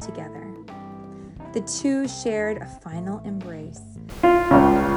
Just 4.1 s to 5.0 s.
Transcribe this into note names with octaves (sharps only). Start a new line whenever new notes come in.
F4
C#2 C#3